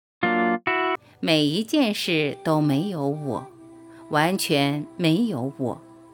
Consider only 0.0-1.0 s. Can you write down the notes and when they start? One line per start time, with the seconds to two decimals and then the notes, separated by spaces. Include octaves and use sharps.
0.23 F#3 A#3 D4 F4
0.67 E4 F#4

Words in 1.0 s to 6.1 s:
每一件事都没有我，完全没有我，